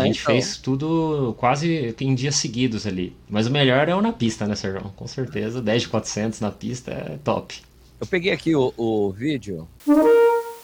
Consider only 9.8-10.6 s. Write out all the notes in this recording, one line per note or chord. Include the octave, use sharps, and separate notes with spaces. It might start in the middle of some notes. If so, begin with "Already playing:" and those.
D4
D#4
A#4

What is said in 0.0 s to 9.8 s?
A ah, gente então. fez tudo quase em dias seguidos ali. Mas o melhor é o na pista, né, Sérgio? Com certeza. 10 de 400 na pista é top. Eu peguei aqui o, o vídeo.